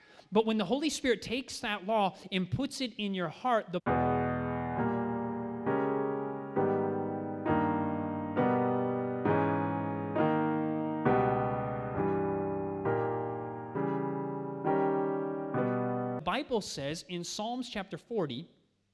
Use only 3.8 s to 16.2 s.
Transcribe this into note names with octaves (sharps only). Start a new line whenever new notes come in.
E2 B2 G#3 B3
A#2 G3 A#3
C#3 G#3 C#4 G4 A#4
G#2 D#3 G3 B3 G4
G2 D#3 A#3 D#4
B2 G3 B3 G4 A#4
G#2 E3 G#3 C#4
D#3 A#3 D#4
C#2 B2 G3 B3 G4
G2 E3 G3
A#2 A#3 D#4 G4 A#4
C#3 E3 G3
D#3 G3 C#4 G4 A#4
B2 G3 B3